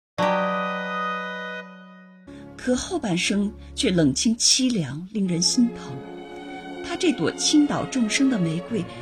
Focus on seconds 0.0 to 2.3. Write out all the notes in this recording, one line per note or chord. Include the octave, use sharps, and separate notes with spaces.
F#3 G4 B4 D5 D#5 A5 D#6